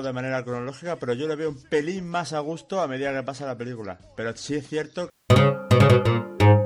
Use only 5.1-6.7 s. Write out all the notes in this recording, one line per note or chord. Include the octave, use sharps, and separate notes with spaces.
B2
C#3
B2
C#3
B2
A#2
G#2